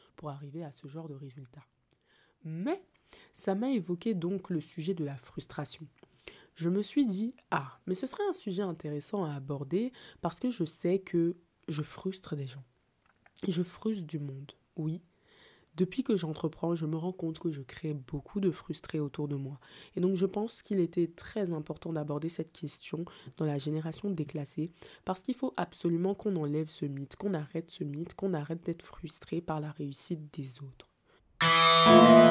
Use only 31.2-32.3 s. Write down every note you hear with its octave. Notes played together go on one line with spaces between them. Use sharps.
E3 D6 D#6 C#7
A#2 A3 B3 E4 F4 D#5